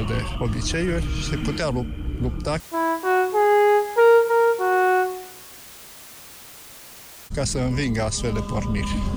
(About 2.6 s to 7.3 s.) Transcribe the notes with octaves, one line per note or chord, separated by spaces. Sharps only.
E4
F#4
G#4
A#4
A#4
F#4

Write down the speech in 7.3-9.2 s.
ca să învingă astfel de porniri.